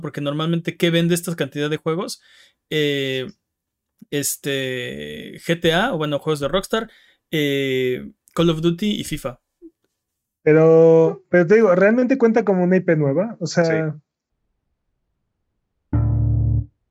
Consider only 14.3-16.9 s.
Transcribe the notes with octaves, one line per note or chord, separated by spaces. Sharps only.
C#2 A2 D4